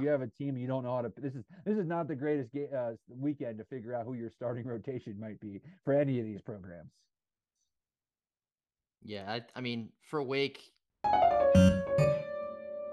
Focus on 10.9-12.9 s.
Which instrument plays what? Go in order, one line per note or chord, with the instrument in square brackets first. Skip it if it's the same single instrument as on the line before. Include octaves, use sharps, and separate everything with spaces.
[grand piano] G#5
F#5
F5
D5
C#5
[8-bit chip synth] F#2 F#3
[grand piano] C#5
[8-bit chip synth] D3 [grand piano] D5